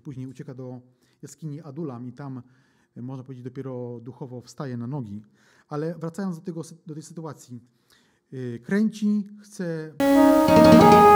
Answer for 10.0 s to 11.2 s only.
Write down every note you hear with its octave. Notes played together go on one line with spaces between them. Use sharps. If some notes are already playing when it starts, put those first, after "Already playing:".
Already playing: C#4
D#4
C#4 D#4
A#3
C#4
A#3
D#3 G#4
G#3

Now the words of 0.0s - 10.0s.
Później ucieka do jaskini Adulam i tam, można powiedzieć, dopiero duchowo wstaje na nogi. Ale wracając do, tego, do tej sytuacji. E, kręci, chce